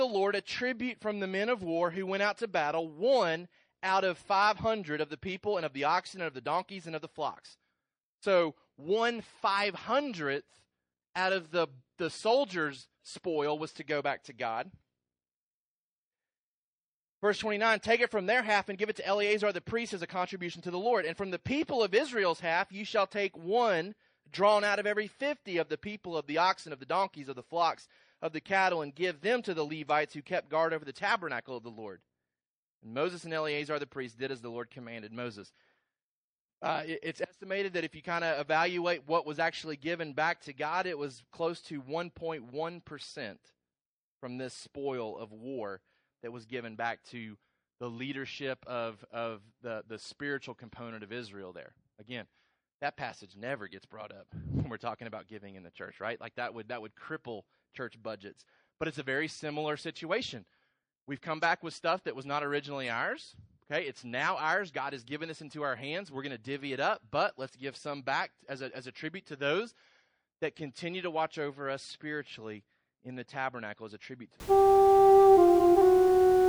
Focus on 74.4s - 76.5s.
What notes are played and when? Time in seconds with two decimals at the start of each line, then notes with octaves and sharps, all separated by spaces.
74.50 G4
75.37 F4
75.60 F4
75.76 G4
75.82 F#4